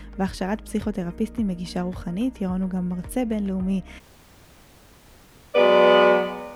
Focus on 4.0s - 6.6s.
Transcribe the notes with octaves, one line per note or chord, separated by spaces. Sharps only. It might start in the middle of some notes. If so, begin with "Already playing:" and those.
F#3 G#3 B3 B4 D5